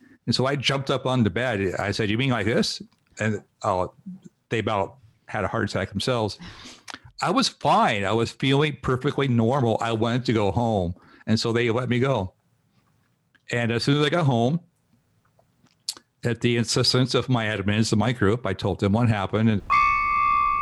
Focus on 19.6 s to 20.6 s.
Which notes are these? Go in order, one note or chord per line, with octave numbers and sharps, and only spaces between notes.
C#6 D6 C7 C#7